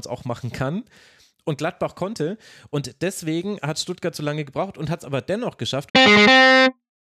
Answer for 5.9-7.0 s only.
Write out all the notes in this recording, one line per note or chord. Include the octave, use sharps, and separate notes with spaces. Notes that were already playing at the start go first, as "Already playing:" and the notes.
C4
G#3
G#3
C4